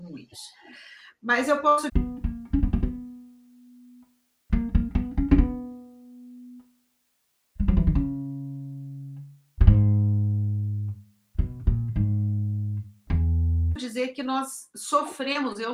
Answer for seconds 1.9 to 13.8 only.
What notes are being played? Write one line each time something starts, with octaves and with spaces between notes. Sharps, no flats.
B3
A#3
C#4
B3
A#3
B3
A#3
A#3
B3
C#4
C#4
B3
G#3
F#3
E3
D#3
C#3
A#2
G#2
B2
A#2
G#2
E2